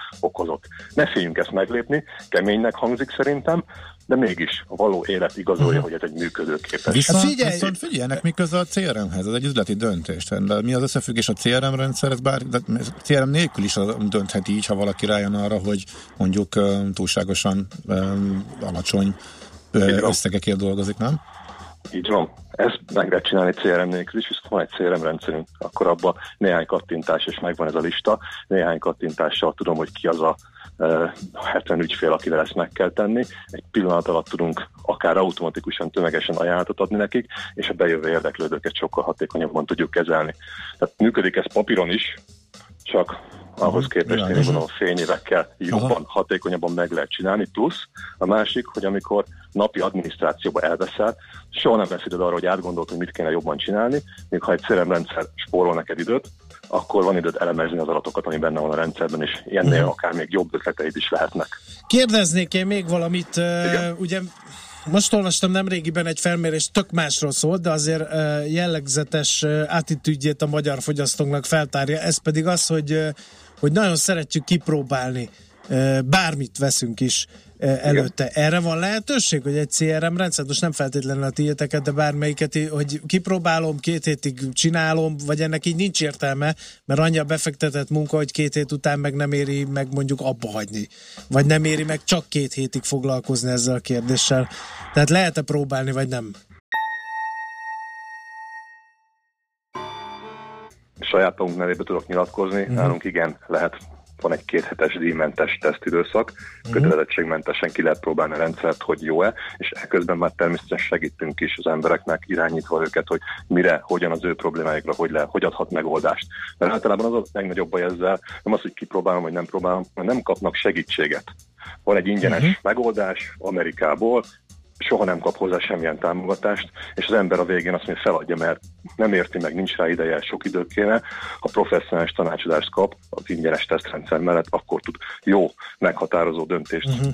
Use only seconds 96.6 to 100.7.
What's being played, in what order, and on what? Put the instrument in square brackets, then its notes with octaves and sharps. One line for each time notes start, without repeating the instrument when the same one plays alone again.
[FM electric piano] A5 A#6
[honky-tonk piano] C#2 G#2 G#3 [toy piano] F#4 C6 [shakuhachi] A5 [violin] D6
[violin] A3 [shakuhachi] A4